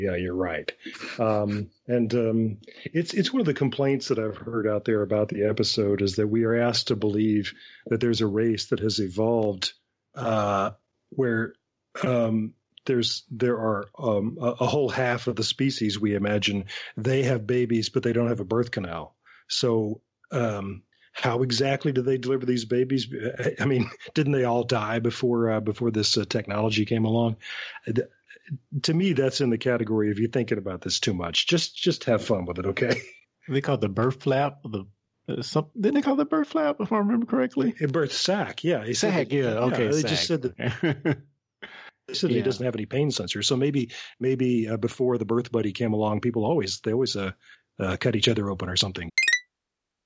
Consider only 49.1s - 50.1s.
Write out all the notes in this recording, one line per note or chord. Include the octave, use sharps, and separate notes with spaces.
C7
D#7
A#6
B6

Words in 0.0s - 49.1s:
Yeah, you're right. Um, and um, it's it's one of the complaints that I've heard out there about the episode is that we are asked to believe that there's a race that has evolved uh, where um, there's there are um, a, a whole half of the species we imagine they have babies, but they don't have a birth canal. So um, how exactly do they deliver these babies? I- mean, didn't they all die before uh, before this uh, technology came along? Th- To me, that's in the category of you thinking about this too much. Just just have fun with it, okay? they call it the birth flap. The uh, some, didn't they call it the birth flap if I remember correctly? A birth sac, yeah. He Sack, that- yeah, okay. they sack. just said that they said he doesn't have any pain sensors, So maybe maybe uh, before the birth buddy came along, people always they always uh, uh, cut each other open or something.